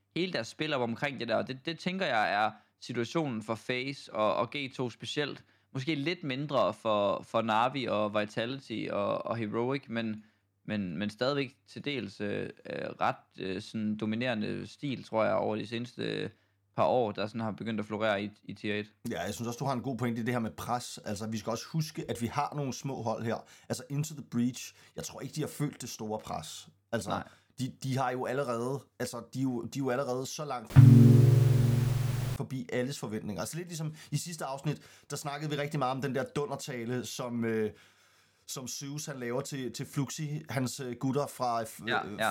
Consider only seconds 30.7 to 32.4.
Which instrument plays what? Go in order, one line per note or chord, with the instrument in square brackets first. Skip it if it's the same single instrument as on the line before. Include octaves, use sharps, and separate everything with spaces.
[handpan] A#2 C#3